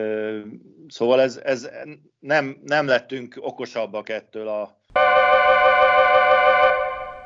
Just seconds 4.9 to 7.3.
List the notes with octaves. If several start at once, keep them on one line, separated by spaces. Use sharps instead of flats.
C5 D5 F#5